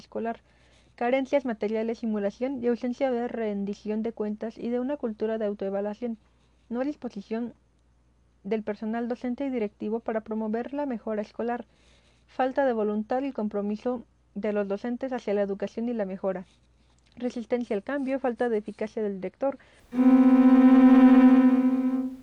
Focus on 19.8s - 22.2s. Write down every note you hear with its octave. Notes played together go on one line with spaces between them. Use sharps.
B3 C4